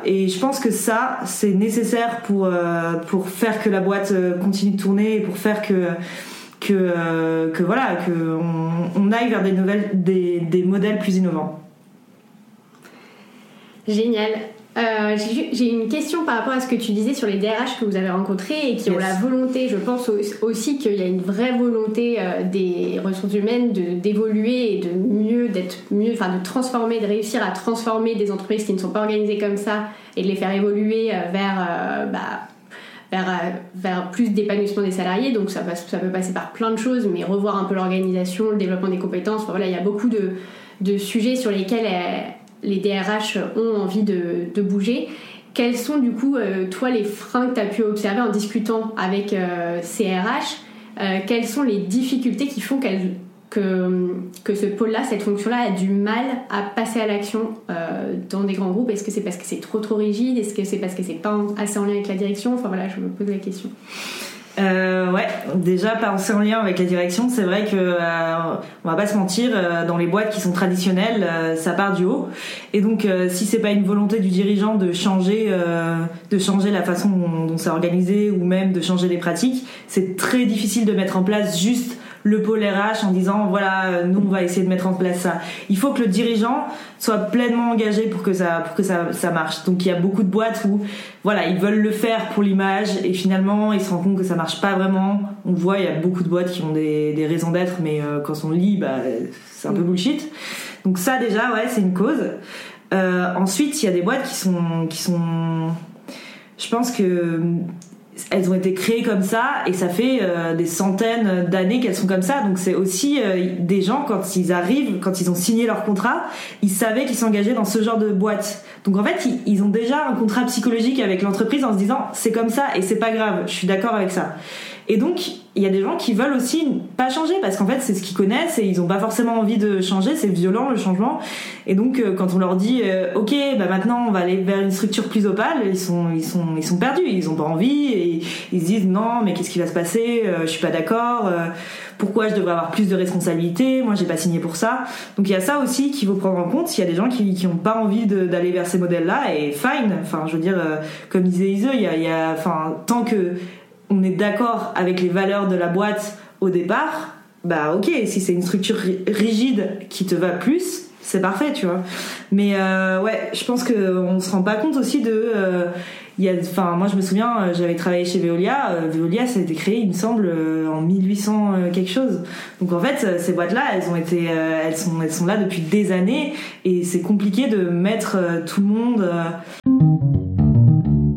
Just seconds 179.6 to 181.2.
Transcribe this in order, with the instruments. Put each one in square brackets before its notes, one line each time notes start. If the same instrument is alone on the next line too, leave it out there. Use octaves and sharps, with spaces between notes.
[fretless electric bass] C4
D#3
C#3
F#2
D2
A#2
D#3
D2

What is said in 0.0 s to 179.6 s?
Et je pense que ça, c'est nécessaire pour euh, pour faire que la boîte euh, continue de tourner et pour faire que que, que voilà que on, on aille vers des nouvelles des, des modèles plus innovants. Génial. Euh, j'ai une question par rapport à ce que tu disais sur les DRH que vous avez rencontrés et qui ont la volonté, je pense au- aussi qu'il y a une vraie volonté euh, des ressources humaines d'évoluer et de mieux, d'être mieux, enfin de transformer, de réussir à transformer des entreprises qui ne sont pas organisées comme ça et de les faire évoluer euh, vers, bah, vers, vers plus d'épanouissement des salariés. Donc ça, passe, ça peut passer par plein de choses, mais revoir un peu l'organisation, le développement des compétences. Enfin, voilà, il y a beaucoup de, de sujets sur lesquels les DRH ont envie de, de bouger. Quels sont du coup, euh, toi, les freins que tu as pu observer en discutant avec euh, ces RH Euh, Quelles sont les difficultés qui font qu'elles- que, que ce pôle-là, cette fonction-là, a du mal à passer à l'action dans des grands groupes? Est-ce que c'est parce que c'est trop trop rigide? Est-ce que c'est parce que c'est pas assez en lien avec la direction? Enfin voilà, je me pose la question. Euh, ouais, déjà pas en lien avec la direction, c'est vrai que euh, on va pas se mentir, euh, dans les boîtes qui sont traditionnelles, euh, ça part du haut. Et donc euh, si c'est pas une volonté du dirigeant de changer, de changer la façon dont, dont c'est organisé ou même de changer les pratiques, c'est très difficile de mettre en place juste le pôle RH en disant voilà euh, nous on va essayer de mettre en place ça. Il faut que le dirigeant soit pleinement engagé pour que ça pour que ça, ça marche. Donc il y a beaucoup de boîtes où voilà ils veulent le faire pour l'image et finalement ils se rendent compte que ça marche pas vraiment. On voit il y a beaucoup de boîtes qui ont des, des raisons d'être mais euh, quand on lit bah c'est un peu bullshit. Donc ça déjà ouais c'est une cause. Euh, ensuite il y a des boîtes qui sont qui sont je pense que elles ont été créées comme ça et ça fait euh, des centaines d'années qu'elles sont comme ça. Donc c'est aussi euh, des gens quand ils arrivent, quand ils ont signé leur contrat, ils savaient qu'ils s'engageaient dans ce genre de boîte. Donc en fait ils, ils ont déjà un contrat psychologique avec l'entreprise en se disant c'est comme ça et c'est pas grave, je suis d'accord avec ça. Et donc il y a des gens qui veulent aussi pas changer parce qu'en fait c'est ce qu'ils connaissent et ils ont pas forcément envie de changer, c'est violent le changement. Et donc euh, quand on leur dit euh, ok bah maintenant on va aller vers une structure plus opale, ils sont ils sont ils sont perdus, ils ont pas envie et ils se disent non mais qu'est-ce qui va se passer, Euh, je suis pas d'accord, euh, pourquoi je devrais avoir plus de responsabilités, moi j'ai pas signé pour ça. Donc il y a ça aussi qu'il faut prendre en compte. Il y a des gens qui qui ont pas envie d'aller vers ces modèles-là et fine. Enfin je veux dire comme disait Ise, il y a il y a enfin tant que on est d'accord avec les valeurs de la boîte au départ, bah ok, si c'est une structure ri- rigide qui te va plus, c'est parfait, tu vois. Mais euh, ouais, je pense que on se rend pas compte aussi de. euh, il a, enfin, moi je me souviens, euh, j'avais travaillé chez Veolia. euh, Veolia, ça a été créé, il me semble, euh, en 1800 euh, quelque chose. Donc en fait, euh, ces boîtes-là, elles ont été, euh, elles sont, elles sont là depuis des années, et c'est compliqué de mettre euh, tout le monde euh,